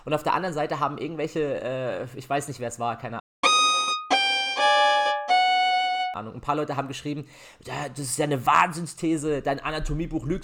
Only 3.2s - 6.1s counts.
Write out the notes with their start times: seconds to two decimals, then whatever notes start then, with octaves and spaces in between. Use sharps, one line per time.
3.43 D#6
4.10 G5
4.56 D5 G#5
5.28 F#5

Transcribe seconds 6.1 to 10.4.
Ahnung, ein paar Leute haben geschrieben, das ist ja eine Wahnsinnsthese, dein Anatomiebuch lügt.